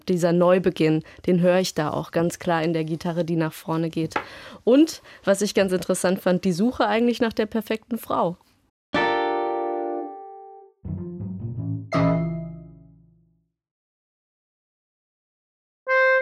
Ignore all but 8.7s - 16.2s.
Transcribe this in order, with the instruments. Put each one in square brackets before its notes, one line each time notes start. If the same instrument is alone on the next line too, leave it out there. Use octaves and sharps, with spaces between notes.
[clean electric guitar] D4 F4 A#4 [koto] G4 A4
[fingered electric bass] F#2 D#3
F3
G#2 F#3
F1 A#2
A2 E3 C#4
[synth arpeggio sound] A#1 C#3 E3 D#5 E5 C7
[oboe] C5